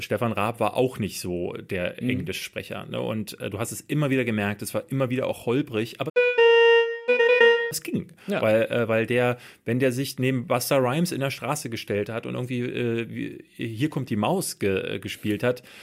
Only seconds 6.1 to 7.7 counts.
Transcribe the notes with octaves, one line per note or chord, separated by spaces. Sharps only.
B4
A#4
B4
A#4
B4
A#4